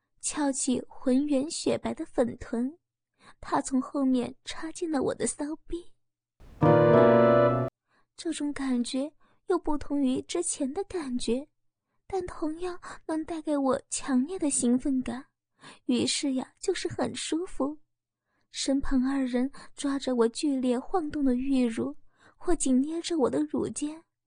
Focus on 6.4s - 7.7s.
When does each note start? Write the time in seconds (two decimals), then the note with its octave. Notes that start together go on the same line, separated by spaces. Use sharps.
6.63 A#2 D#3 A#3 F4 B4 D5
6.93 B2 C#4 E5